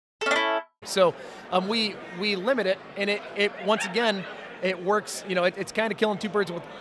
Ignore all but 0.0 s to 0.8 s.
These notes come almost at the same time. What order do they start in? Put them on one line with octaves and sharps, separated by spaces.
A4 C#4 D4 E4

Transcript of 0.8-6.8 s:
So um, we we limit it, and it, it once again it works. You know, it, it's kind of killing two birds with